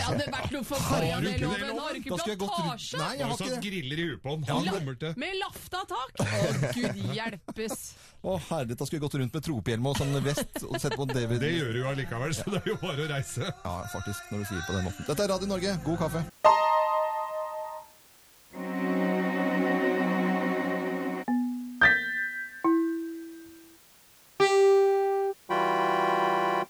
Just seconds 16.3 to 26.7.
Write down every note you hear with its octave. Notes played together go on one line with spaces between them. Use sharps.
D#5 A5 A#5 C6
F#3 C4 C#4 D#4 F#4
B3
G6 A6 B6
E4
G4
E3 G3 F4 F#4 G5 B5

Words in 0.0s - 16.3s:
Det hadde vært noe for Har du Karianne ikke det, Loven! Loven? Har du ikke plantasje? Nei, jeg Har ikke det. griller i huet på den? Han kommer til Med laftatak! Å, gud hjelpes! Å herlig, da skulle jeg gått rundt med tropehjelm og sånn vest og sett på DVD. Det gjør du jo allikevel, så det er jo bare å reise. Ja, faktisk, når du sier det på den måten. Dette er Radio Norge, god kaffe.